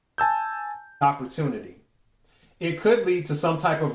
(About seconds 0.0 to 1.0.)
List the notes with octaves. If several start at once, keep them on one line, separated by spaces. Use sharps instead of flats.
G#5 A5 E6 G6